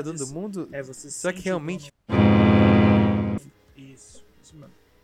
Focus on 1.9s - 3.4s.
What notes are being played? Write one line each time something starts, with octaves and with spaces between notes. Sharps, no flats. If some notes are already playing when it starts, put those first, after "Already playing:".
F2 G#2 B2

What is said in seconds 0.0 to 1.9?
a dono do mundo? É, você Será que realmente.